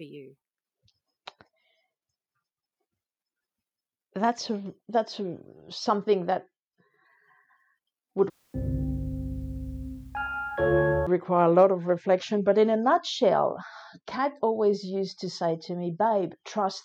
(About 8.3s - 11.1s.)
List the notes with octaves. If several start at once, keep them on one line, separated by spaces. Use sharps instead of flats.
G1 C2 C4
G#5 F6
D2 F4 A4 C#5 G#6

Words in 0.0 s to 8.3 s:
you? that's a, that's a, something that would